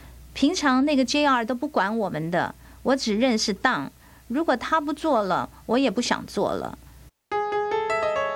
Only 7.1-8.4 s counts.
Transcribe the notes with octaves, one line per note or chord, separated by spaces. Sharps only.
G#4
G#4
A4
E5
D#5
C#5